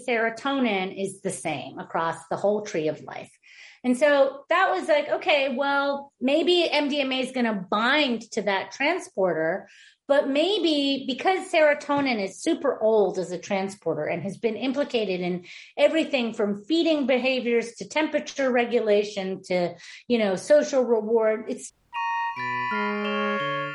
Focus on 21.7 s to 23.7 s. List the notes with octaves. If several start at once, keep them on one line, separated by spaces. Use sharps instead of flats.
A#5 C#6 D#7 F7
B2 B5 A6 B6 D7
G#3 F6 A#6 C7
C#5 E7 F7 G7
D3 G7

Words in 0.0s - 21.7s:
serotonin is the same across the whole tree of life. And so that was like, okay, well, maybe MDMA is going to bind to that transporter, but maybe because serotonin is super old as a transporter and has been implicated in everything from feeding behaviors to temperature regulation to, you know, social reward, it's